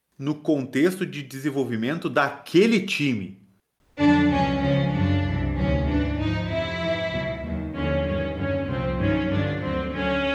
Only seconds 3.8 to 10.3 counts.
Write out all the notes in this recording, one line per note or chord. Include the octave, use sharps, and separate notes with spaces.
F2 D3 F#3 D4
C#2 B2 F#3 C#4
C#2 C#3 F3 C#4
F#2 C#3 F#3 D4
C2 C3 E3
D2 C3 D#3 F#3 C#4
G#2 E3 D4
G#2 F3 D#4
F2 C3 F3 E4
G#2 E3
C#2 B2 F#3
D#2 D#3 F#3
D#2 D3 F3 C#4
G2 D#3 F#3 C#4
F#2 D3 F#3 C#4
C2 A#2 F3 C4
G2 D#3 F#3 C#4
G2 D3 F3 D4
D2 D3 F#3 C4
D2 D3 F#3 C#4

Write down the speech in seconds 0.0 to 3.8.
no contexto de desenvolvimento daquele time.